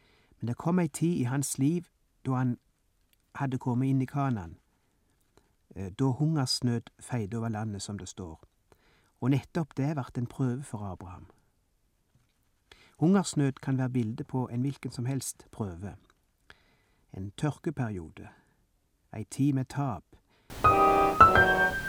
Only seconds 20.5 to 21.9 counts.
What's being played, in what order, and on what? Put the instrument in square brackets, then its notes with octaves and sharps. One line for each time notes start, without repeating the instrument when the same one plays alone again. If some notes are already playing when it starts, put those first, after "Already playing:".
[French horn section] F#2 E3 G3 D#4 G4 [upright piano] D#6
[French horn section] E2 D#3 F#3 [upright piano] E6
[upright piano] G6